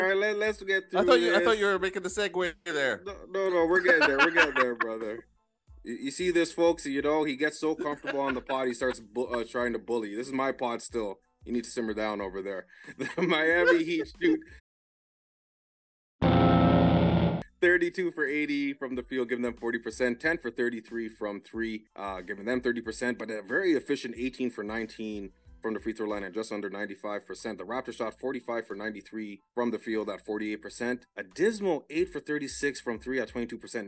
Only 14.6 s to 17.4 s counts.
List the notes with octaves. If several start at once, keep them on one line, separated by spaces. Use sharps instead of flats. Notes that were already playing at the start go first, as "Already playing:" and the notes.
A#1 E2 F3 C4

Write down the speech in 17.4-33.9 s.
32 for 80 from the field, giving them 40%, 10 for 33 from three, uh, giving them 30%, but a very efficient 18 for 19 from the free throw line at just under 95%. The Raptors shot 45 for 93 from the field at 48%. A dismal 8 for 36 from 3 at 22%.